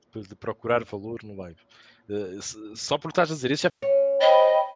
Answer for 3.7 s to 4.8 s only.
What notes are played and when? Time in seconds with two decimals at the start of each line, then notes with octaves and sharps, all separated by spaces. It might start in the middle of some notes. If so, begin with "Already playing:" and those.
3.82 C#4
4.20 C5 D#5 G5 B5